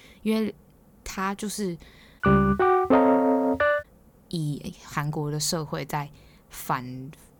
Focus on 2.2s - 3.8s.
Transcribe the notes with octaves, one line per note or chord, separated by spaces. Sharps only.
C#2 G3 D6 F#6
F#4 F#5 G5 D6
C4 A4 C#5 D#5 F5 A#5
D5 F#6 A6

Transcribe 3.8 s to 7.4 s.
以韩国的社会在反，